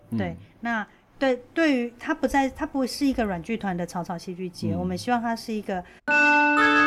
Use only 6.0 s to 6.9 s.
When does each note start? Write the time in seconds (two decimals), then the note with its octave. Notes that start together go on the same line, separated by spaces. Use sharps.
6.08 D4 F#6 E7
6.57 A4 D#6 G#6